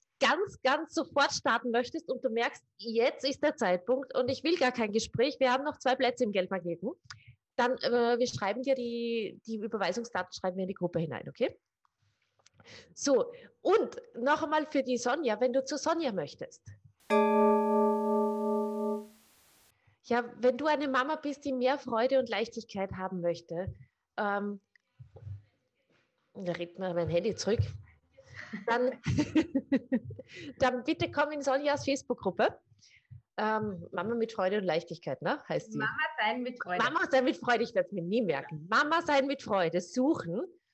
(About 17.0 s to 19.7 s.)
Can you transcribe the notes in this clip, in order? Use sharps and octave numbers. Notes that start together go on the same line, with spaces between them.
A3 G#4 D5 D#5 A5 D6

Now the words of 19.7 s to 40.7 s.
Ja, wenn du eine Mama bist, die mehr Freude und Leichtigkeit haben möchte, ähm, da redet mir mein Handy zurück. Dann, dann bitte komm in Sonjas Facebook-Gruppe. Ähm, Mama mit Freude und Leichtigkeit, ne? Heißt sie. Mama sein mit Freude. Mama sein mit Freude, ich werde es mir nie merken. Mama sein mit Freude, suchen